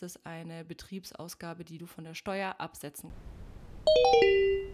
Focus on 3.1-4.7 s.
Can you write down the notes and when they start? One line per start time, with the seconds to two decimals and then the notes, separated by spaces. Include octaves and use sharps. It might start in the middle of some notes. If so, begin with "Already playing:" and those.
3.87 D#5
3.96 B4
4.05 G5
4.13 A#4
4.22 G4